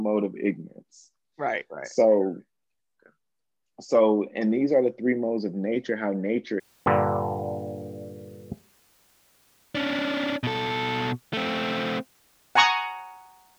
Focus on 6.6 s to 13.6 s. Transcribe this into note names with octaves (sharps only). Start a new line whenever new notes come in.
G2 A#2 D3
C#4 D4
B2 A4
A3 C4
F#5 G#5 A#5 C#6 D#6